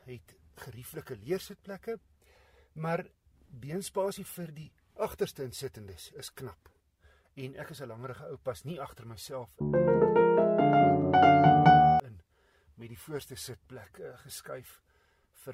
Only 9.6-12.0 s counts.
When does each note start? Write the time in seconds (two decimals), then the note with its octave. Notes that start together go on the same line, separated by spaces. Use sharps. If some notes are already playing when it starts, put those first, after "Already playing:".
Already playing: D2
9.73 F3 C5
9.87 A#4
9.95 G#3
10.02 A4
10.16 F3 A#4
10.37 G#3 E5
10.58 D3 F5
10.73 F5
10.80 F#2
11.02 F#2
11.14 F#5
11.22 D3 F5
11.44 D#2 F#5
11.66 D#2 F#5